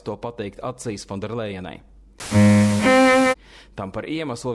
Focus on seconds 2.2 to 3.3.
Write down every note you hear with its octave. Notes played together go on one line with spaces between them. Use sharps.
G#2
C4